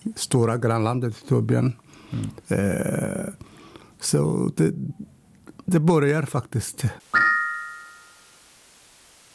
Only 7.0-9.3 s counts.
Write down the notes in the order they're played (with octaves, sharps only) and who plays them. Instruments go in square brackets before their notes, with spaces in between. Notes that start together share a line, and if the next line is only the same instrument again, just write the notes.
[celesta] D#6 F6 A6 A#6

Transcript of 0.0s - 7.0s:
stora grannlandet Etiopien. Mm. Eh, så det, det börjar faktiskt